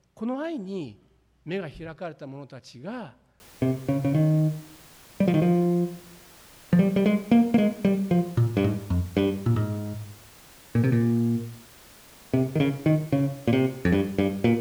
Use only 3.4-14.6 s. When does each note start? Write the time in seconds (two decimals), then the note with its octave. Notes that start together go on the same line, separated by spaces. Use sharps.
3.62 C3
3.89 C#3
4.05 C#3
4.15 D#3
5.20 G3
5.28 F3
5.34 D#3
5.42 F3
6.73 F3
6.79 G3
6.96 G3
7.06 G#3
7.31 A#3
7.54 A#3
7.58 G#3
7.85 G3
8.11 F3
8.37 A#2
8.57 G2
8.64 G#2
8.90 F2
9.17 G2
9.46 A#2
9.56 G#2
10.75 A#2
10.84 C3
10.92 A#2
12.34 C3
12.55 D#3
12.60 C#3
12.86 D#3
13.12 C#3
13.47 A#2
13.53 C3
13.85 F2
13.92 G2
14.18 G2
14.44 A#2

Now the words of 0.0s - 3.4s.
この愛に目が開かれた者たちが